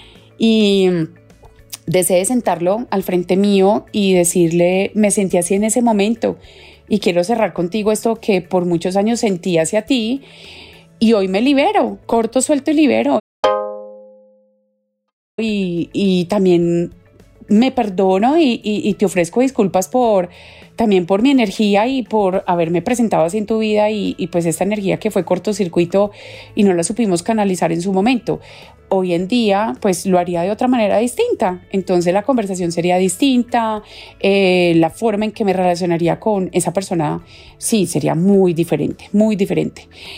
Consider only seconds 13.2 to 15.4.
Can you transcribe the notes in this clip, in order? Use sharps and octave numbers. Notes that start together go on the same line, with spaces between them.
G#3 C5 D#5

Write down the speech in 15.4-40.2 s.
Y, también me perdono y, te ofrezco disculpas por también por mi energía y por haberme presentado así en tu vida y, y pues esta energía que fue cortocircuito y no la supimos canalizar en su momento hoy en día pues lo haría de otra manera distinta. Entonces la conversación sería distinta, eh, la forma en que me relacionaría con esa persona sí sería muy diferente, muy diferente.